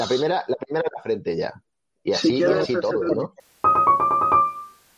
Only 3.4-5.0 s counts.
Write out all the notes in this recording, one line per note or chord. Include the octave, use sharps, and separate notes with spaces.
D#6
D#6
C#6
D6
D6
D#6
D6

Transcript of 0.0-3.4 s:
la primera, la primera en la frente ya. Y así, si quieres, y así todo, ¿no?